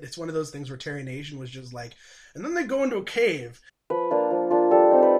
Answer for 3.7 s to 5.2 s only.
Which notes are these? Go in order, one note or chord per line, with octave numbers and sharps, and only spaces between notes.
F3 B4
A#3 D4 F4
F3
A#3 D4 F4
G3 A4
C4 D#4
B4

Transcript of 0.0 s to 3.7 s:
It's one of those things where Terry Nation was just like, and then they go into a cave.